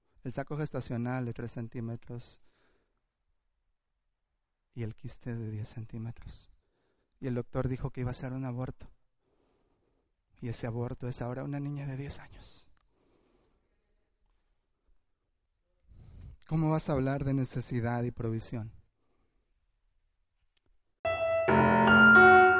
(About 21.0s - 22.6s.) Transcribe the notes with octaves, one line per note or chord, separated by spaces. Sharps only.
E5
F1
F6
F#4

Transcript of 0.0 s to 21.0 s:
El saco gestacional de 3 centímetros y el quiste de 10 centímetros. Y el doctor dijo que iba a ser un aborto. Y ese aborto es ahora una niña de 10 años. ¿Cómo vas a hablar de necesidad y provisión?